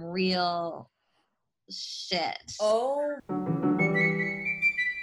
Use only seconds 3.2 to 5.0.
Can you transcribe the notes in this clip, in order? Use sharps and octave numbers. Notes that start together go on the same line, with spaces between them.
D3 F#3
C#3 E3
D3 F#3
E3 G3 C#7
B6
C#7
B6
C#7
D7
D7
B6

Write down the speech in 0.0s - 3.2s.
real shit. Oh